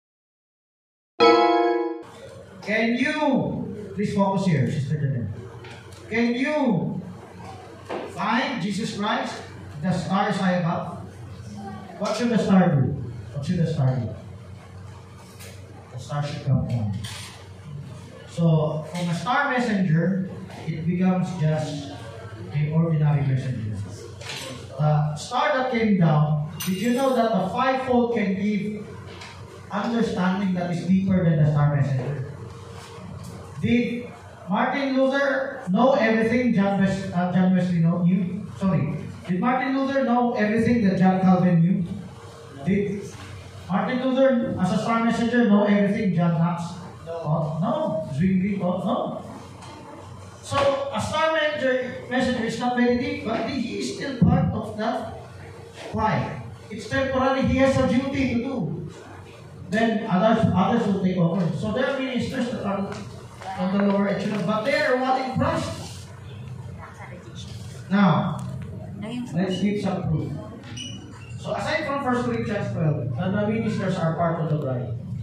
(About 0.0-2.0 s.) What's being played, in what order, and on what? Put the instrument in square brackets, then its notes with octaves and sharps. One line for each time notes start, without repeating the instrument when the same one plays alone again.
[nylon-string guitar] E4 B4 [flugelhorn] F4 [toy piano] A#4 [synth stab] G#5 G#6 C#7